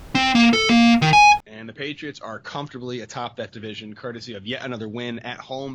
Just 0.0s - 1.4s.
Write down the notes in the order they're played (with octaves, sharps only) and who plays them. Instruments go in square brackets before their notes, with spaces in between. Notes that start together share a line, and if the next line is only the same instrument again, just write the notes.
[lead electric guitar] C4
A#3
A4
A#3
D#3
G#5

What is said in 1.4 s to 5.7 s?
And the Patriots are comfortably atop that division, courtesy of yet another win at home